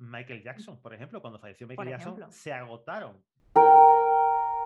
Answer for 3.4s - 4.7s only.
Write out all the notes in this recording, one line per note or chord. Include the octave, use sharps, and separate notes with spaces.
A#4 G5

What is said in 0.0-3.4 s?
Michael Jackson, por ejemplo, cuando falleció Michael Jackson, se agotaron